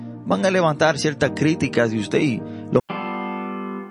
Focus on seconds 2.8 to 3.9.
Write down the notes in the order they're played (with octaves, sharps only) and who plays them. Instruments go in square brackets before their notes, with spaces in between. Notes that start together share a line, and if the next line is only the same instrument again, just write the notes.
[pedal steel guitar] G3 B3 F4 A4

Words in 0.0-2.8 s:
van a levantar ciertas críticas de usted y lo